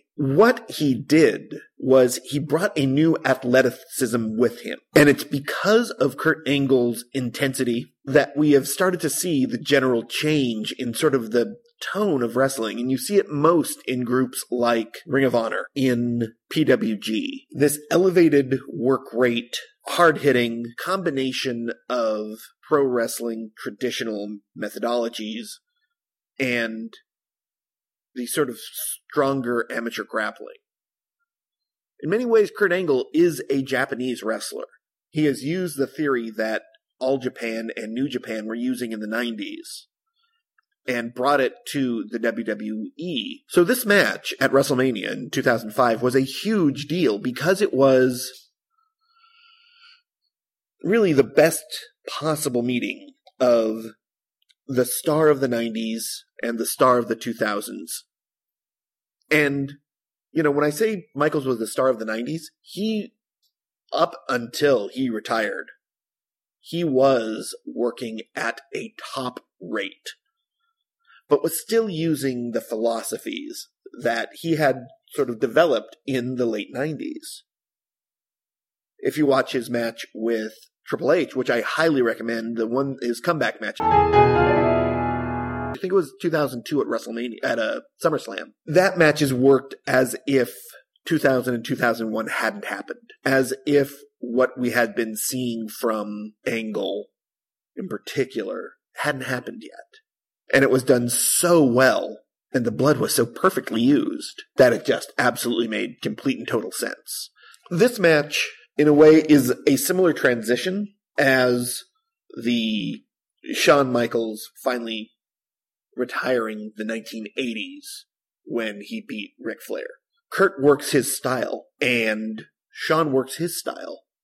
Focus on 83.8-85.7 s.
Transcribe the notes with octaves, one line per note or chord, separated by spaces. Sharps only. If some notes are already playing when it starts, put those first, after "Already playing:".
Already playing: E2 A4 A5
E2 G#4 G#5
B2 G#4 G#5
B2 F4 F5
D5
E2 E4 E5